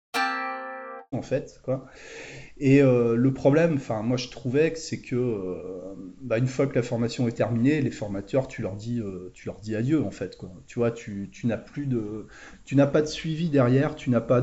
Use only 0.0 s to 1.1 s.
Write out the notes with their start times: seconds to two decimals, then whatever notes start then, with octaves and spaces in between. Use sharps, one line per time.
0.14 A#3 C4 G4 A5